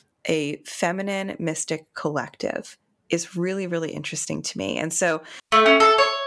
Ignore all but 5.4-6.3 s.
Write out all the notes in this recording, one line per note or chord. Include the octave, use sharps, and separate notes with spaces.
A3
C#4
A4
C#5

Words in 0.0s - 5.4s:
a feminine mystic collective is really really interesting to me and so